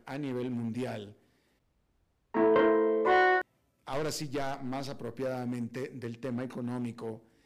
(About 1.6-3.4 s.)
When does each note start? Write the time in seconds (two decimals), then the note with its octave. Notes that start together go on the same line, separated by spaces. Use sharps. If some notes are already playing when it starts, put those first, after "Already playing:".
2.34 A3 E4 A#5
2.56 E4 A#4 C5
3.05 F#4 D5 B5 C6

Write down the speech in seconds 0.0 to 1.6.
a nivel mundial,